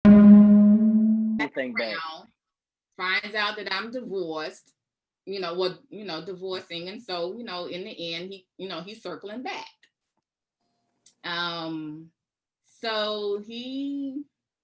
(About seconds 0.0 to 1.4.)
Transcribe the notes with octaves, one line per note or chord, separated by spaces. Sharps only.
G#3
A3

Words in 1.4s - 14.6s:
back thing back. Finds out that I'm divorced, you know, what you know, divorcing, and so you know, in the end, he, you know, he's circling back. Um, so he